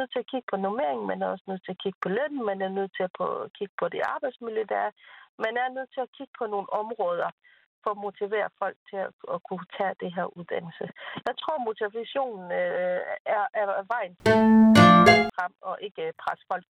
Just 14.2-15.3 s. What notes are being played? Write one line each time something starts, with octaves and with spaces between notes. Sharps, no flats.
A3
F3 D4
G#4 F5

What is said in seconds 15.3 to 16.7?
frem, og ikke øh, presse folk